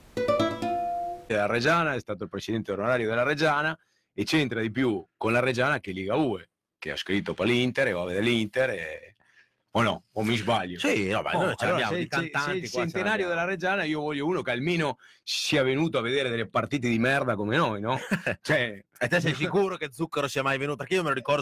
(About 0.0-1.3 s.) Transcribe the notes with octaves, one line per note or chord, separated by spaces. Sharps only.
B4
D5
E4
E4
F4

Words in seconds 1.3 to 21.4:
della Reggiana, è stato il presidente onorario della Reggiana e c'entra di più con la Reggiana che Liga UE, che ha scritto per l'Inter e va a vedere l'Inter e O no? O mi sbaglio? Sì, no, ma Oh, noi ce allora, l'abbiamo se, di se- se il centenario della Reggiana, io voglio uno che almeno sia venuto a vedere delle partite di merda come noi, no? cioè, E te sei sicuro che Zucchero sia mai venuto? Perché io me lo ricordo